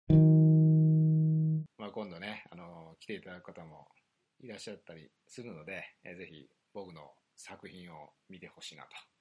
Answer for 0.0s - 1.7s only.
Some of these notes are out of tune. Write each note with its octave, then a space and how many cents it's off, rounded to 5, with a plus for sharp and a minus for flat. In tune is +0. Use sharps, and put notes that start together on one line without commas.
D#3 +20 F#3 -20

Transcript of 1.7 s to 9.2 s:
まあ、今度ね、あの、来ていただく方もいらっしゃったりするので、えー、ぜひ僕の作品を見てほしいな